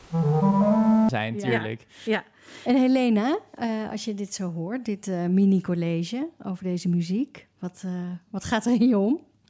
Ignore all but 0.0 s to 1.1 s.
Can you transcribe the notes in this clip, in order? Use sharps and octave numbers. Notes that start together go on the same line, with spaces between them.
E3
D3
D#3
G3
G3
G#3
A3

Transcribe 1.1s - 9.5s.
zijn, tuurlijk. Ja. En Helena, eh, als je dit zo hoort, dit eh, mini-college over deze muziek, wat, eh, wat gaat er in je om?